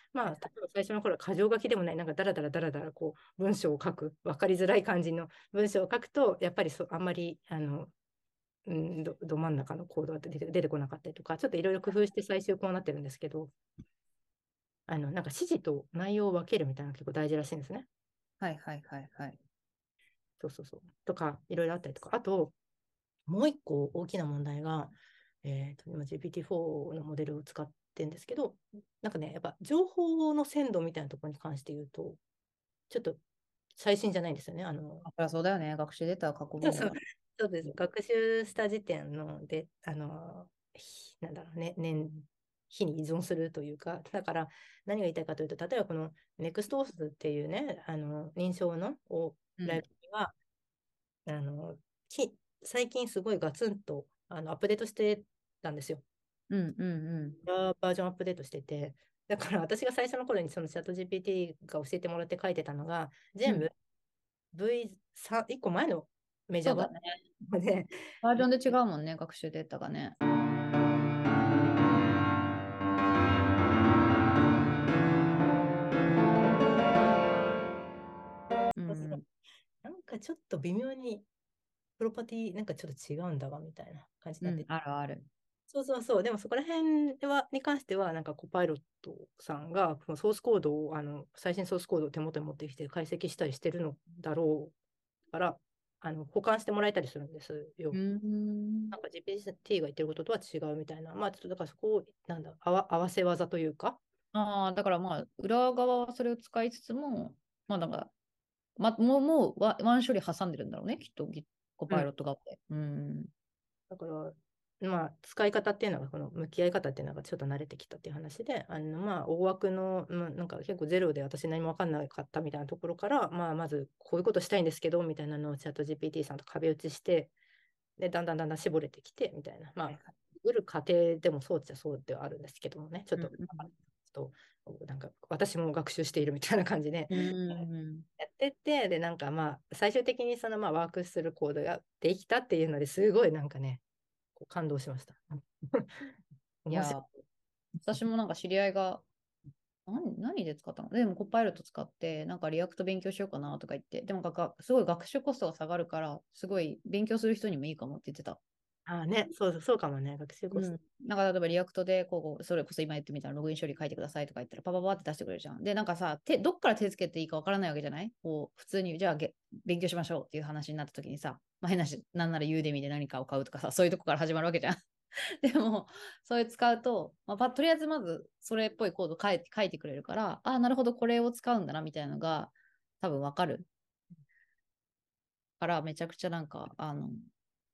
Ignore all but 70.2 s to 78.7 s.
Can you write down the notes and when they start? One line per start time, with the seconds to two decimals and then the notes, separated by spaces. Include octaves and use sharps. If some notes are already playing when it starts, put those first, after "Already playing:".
70.21 A#2 D3
70.73 A#2 D3
71.25 A2 C#3
71.52 D3
71.64 C#3
71.77 G2 A#2
72.81 G2
72.98 G2
73.15 F2
73.33 G2
73.45 G2
73.58 F2 A2
73.71 A2 C#3
73.84 G2 A#2
74.10 A2 C#3
74.36 A#2 D3
74.88 C#3 E3
75.40 D3 F3
75.92 C#3 E3
76.17 F3 A3
76.35 A3
76.43 G3 A#3
76.60 A3 C#4
76.78 G3 A#3
76.95 F3 A3
78.50 G3 A#3